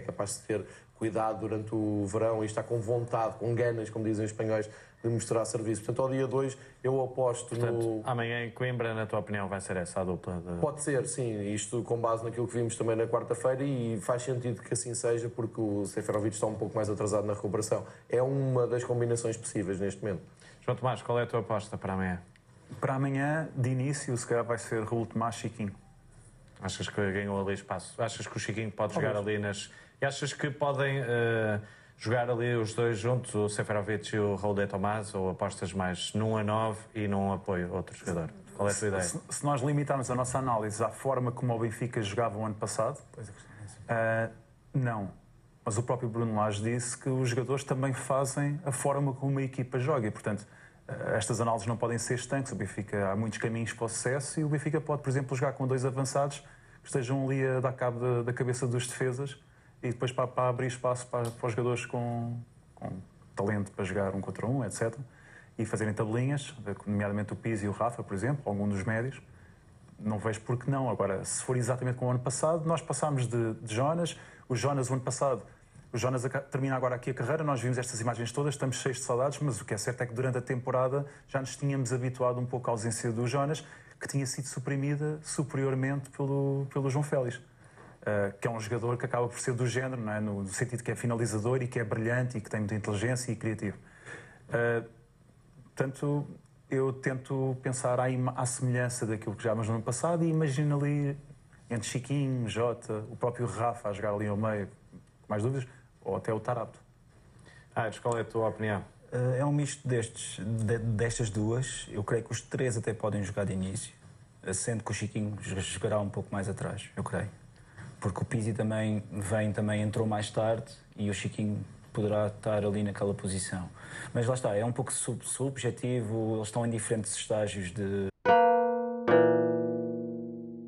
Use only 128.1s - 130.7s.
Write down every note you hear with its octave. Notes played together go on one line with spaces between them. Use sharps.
A#3 B4
A#2 E3